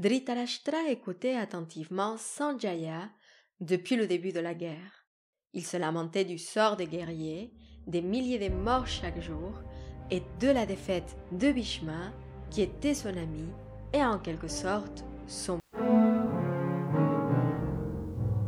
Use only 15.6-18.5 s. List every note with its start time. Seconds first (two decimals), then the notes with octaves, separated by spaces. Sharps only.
15.76 A3 B3
16.28 C#3 F3
16.89 A#2 D3 D#3 G#3 C#4
17.25 B2 D3 D#3 F3
17.56 F1 C2
18.13 B1 G#2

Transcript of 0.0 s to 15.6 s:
Dhritarashtra écoutait attentivement Sanjaya depuis le début de la guerre. Il se lamentait du sort des guerriers, des milliers de morts chaque jour, et de la défaite de Bhishma, qui était son ami et en quelque sorte son